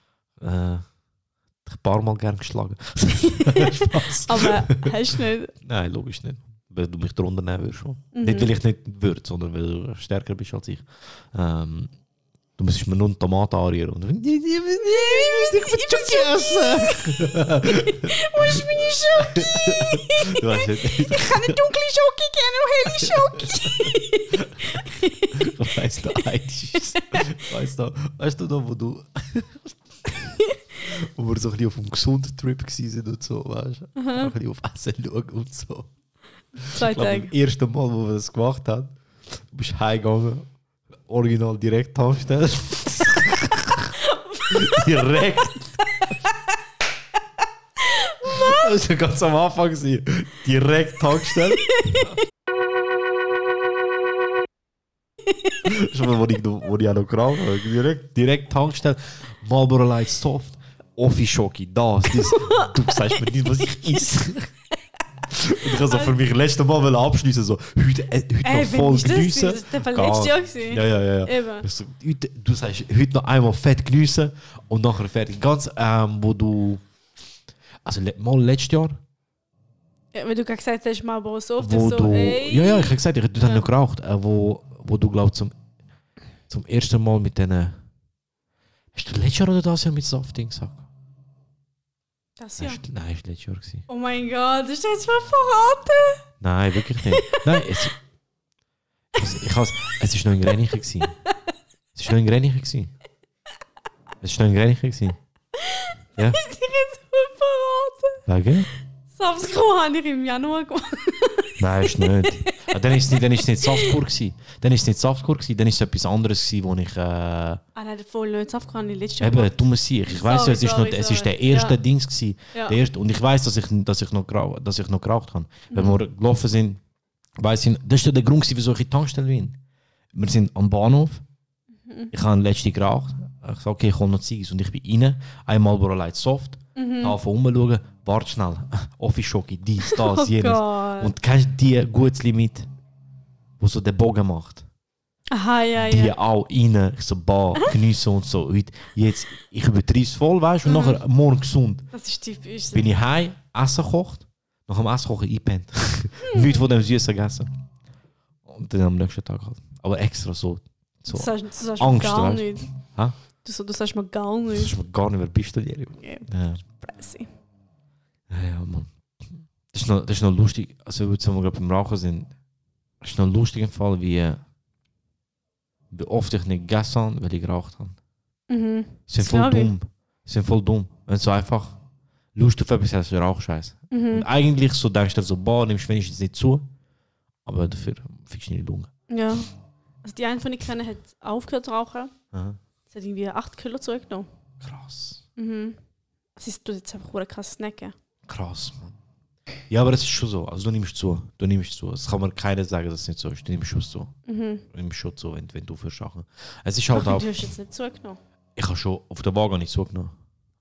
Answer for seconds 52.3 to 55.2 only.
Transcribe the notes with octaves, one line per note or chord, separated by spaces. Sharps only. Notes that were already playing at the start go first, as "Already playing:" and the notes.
F#4 B4